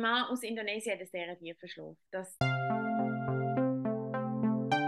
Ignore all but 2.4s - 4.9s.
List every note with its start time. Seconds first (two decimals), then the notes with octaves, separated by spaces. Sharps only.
2.41 C3 F5
2.70 A3
2.99 C3
3.28 C3
3.57 C4
3.85 A3
4.14 C4
4.43 A3
4.72 D3 G5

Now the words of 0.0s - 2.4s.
Mann aus Indonesien hat einen sehr tiefen Schlaf. Das,